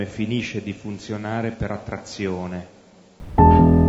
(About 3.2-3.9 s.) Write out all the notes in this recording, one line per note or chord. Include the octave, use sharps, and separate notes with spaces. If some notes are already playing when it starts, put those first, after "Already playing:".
E1 A5
E2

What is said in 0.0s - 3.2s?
finisce di funzionare per attrazione,